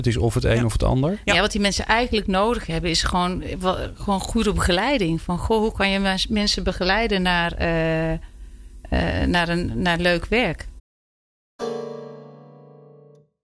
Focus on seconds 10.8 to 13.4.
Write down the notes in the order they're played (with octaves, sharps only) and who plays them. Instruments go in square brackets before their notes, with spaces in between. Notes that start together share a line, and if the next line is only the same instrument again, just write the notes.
[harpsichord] D3 F#3 G#3 A#3 B3 D4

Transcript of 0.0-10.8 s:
Het is of het een ja. of het ander. Ja. wat die mensen eigenlijk nodig hebben, is gewoon, gewoon goede begeleiding. Van goh, hoe kan je mensen begeleiden naar, uh, uh, naar, een, naar leuk werk?